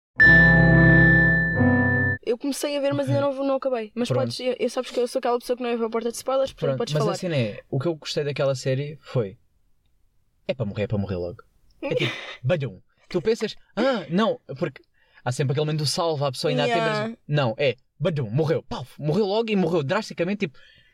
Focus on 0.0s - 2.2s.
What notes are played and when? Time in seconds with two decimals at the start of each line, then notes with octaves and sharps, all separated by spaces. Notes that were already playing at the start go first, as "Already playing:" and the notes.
0.20 B1 C3 E3 A6
1.54 G2 C3 B3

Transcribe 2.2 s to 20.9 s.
Eu comecei a ver, mas ainda não, não acabei. Mas Pronto. podes, eu, eu sabes que eu sou aquela pessoa que não é para a porta de spoilers, portanto Pronto, podes mas falar. a cena é, o que eu gostei daquela série foi, é para morrer, é para morrer logo. É tipo, badum. Tu pensas, ah, não, porque há sempre aquele momento do salva, a pessoa ainda há Yeah. tempo, mas não, é, badum, morreu, pau, morreu logo e morreu drasticamente, tipo,